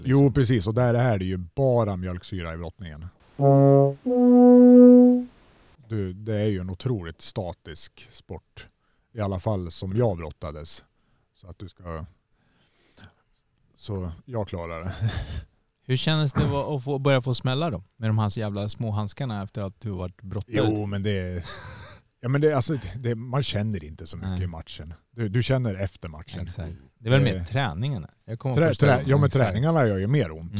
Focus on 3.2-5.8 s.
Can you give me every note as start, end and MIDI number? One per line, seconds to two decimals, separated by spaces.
3.40 3.85 49
4.07 5.19 59